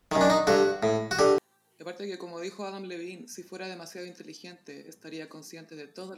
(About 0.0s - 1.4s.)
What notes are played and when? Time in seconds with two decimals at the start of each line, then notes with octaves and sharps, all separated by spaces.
0.12 F#2 D#3
0.21 D4
0.30 D#4
0.47 G2 D3 F#4
0.83 A2
1.11 F#4
1.19 D3 G4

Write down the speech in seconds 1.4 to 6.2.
Y aparte que, como dijo Adam Levine, si fuera demasiado inteligente, estaría consciente de todos